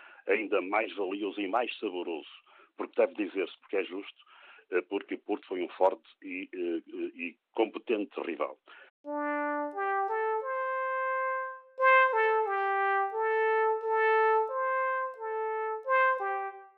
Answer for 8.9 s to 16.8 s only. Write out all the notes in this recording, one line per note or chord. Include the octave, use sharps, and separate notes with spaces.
D4
G4
A4
C5
C5
A4
G4
A4
A4
C5
A4
C5
G4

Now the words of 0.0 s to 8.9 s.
ainda mais valioso e mais saboroso, porque deve dizer-se, porque é justo, porque Porto foi um forte e, e competente rival.